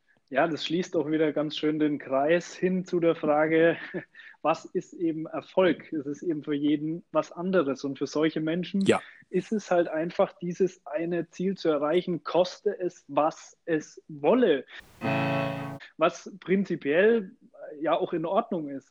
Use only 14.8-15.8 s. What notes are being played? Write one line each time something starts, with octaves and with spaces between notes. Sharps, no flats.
A2 C#3 E3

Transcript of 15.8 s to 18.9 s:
was prinzipiell ja auch in Ordnung ist.